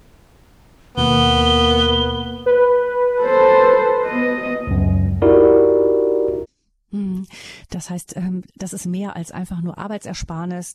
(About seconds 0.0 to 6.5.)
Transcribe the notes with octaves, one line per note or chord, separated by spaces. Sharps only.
D#2 B2 A#3 B3 G7
B4
A4 C5
B3 D#5
C#2 F#2
D#4 E4 F#4 G4 A#4 D5